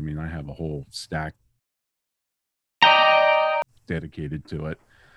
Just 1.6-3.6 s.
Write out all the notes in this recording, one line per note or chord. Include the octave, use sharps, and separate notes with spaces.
D5 D#5 G5 A#5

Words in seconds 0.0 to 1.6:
I mean, I have a whole stack